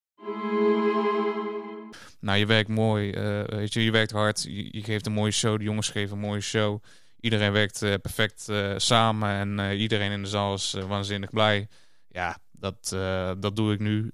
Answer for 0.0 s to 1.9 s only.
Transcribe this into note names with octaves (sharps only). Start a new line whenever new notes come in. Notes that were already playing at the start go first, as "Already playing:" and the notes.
G#3 A3 E4 G#4 C6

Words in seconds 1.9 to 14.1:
Nou, je werkt mooi. eh, weet je, je werkt hard. Je, je geeft een mooie show. De jongens geven een mooie show. Iedereen werkt eh, perfect samen. En iedereen in de zaal is waanzinnig blij. Ja, dat, dat doe ik nu.